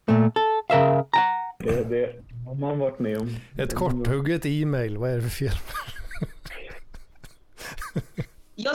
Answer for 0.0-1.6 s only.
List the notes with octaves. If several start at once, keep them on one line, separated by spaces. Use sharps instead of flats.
A#2 A3
A4
C#3 A#4 E5 F5
F#5 G5 A#5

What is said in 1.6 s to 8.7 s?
det, det har man varit med om. Ett korthugget e-mail, vad är det för fel? Ja,